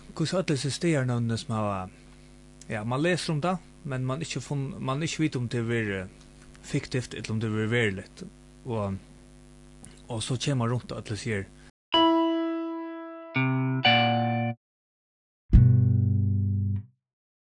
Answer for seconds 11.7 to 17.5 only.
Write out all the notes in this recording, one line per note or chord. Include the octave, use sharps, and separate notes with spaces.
E4 B5
C3
A#2 D5 F#5
G2 B2